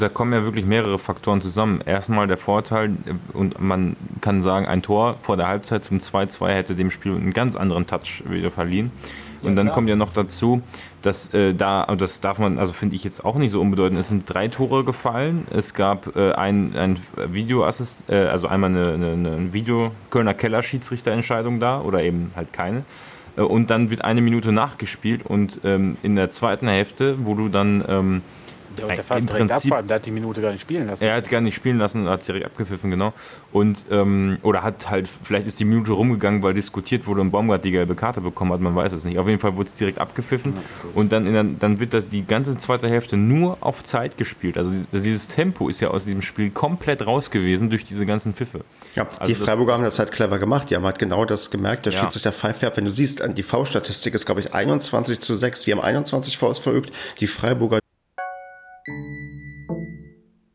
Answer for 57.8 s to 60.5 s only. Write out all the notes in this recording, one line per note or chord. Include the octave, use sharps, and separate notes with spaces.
C#5 F#5
C#2 D3 B6
E3 F3 A3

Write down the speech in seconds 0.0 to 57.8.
da kommen ja wirklich mehrere Faktoren zusammen. Erstmal der Vorteil, und man kann sagen, ein Tor vor der Halbzeit zum 2-2 hätte dem Spiel einen ganz anderen Touch wieder verliehen. Und dann kommt ja noch dazu, dass äh, da, und das darf man, also finde ich jetzt auch nicht so unbedeutend, es sind drei Tore gefallen. Es gab äh, ein, ein Videoassist, äh, also einmal eine, eine, eine Video Kölner Keller Schiedsrichterentscheidung da oder eben halt keine. Äh, und dann wird eine Minute nachgespielt und ähm, in der zweiten Hälfte, wo du dann ähm, der, der Im Prinzip, abfahren, der hat die Minute gar nicht spielen lassen. Er hat gar nicht spielen lassen, hat direkt abgepfiffen, genau. Und, ähm, oder hat halt, vielleicht ist die Minute rumgegangen, weil diskutiert wurde und Baumgart die gelbe Karte bekommen hat, man weiß es nicht. Auf jeden Fall wurde es direkt abgepfiffen. Ja, und dann, der, dann wird das die ganze zweite Hälfte nur auf Zeit gespielt. Also dieses Tempo ist ja aus diesem Spiel komplett raus gewesen durch diese ganzen Pfiffe. Ja, also die Freiburger haben das halt clever gemacht. Die haben halt genau das gemerkt. Der ja. Schiedsrichter pfeift ab. Wenn du siehst, die V-Statistik ist, glaube ich, 21 zu 6. Wir haben 21 Vs verübt, die Freiburger